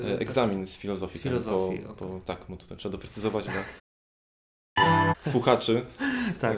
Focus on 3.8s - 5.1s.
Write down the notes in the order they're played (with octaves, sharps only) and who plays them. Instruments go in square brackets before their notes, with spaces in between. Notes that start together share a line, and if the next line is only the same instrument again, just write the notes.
[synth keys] G2 E3 [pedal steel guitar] A5 B5